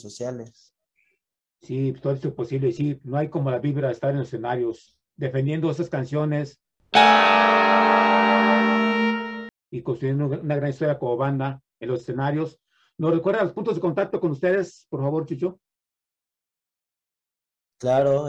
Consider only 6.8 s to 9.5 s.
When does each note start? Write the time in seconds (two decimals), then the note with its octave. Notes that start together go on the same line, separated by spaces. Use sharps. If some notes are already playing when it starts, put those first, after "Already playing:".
6.95 G2 A3 A#4 F#5 G#5